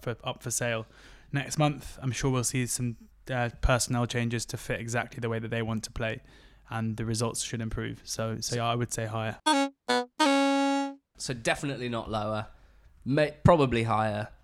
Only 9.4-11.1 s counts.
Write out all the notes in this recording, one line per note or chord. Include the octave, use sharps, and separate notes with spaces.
D#4
C#4
B3
D#4
C#4